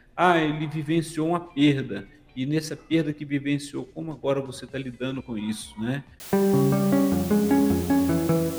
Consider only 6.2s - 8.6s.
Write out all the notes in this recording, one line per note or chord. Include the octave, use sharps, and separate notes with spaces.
G3
C#3
G3
C#4
F2
G#3
C#4
F2
C#4
E3
E3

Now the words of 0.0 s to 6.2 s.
Ah, ele vivenciou uma perda e nessa perda que vivenciou, como agora você está lidando com isso, né?